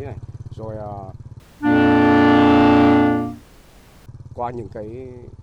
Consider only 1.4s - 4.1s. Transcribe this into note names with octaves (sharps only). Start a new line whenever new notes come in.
F2 A#2 A#3 D4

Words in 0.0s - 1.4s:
này, rồi à,